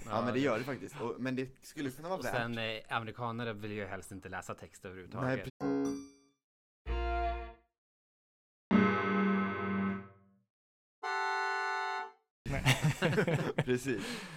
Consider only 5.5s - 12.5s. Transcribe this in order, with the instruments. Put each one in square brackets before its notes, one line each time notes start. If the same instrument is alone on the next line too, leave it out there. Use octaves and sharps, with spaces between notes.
[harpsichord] C#2
D6
[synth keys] A#1 [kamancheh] A#3 F4
[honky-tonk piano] G2 A#2 G#3
[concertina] G4 A4 F#5 C6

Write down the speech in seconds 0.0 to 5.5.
Ja, Ja, men det gör det faktiskt, och, men det skulle kunna vara Och värt sen eh, amerikaner vill ju helst inte läsa text överhuvudtaget.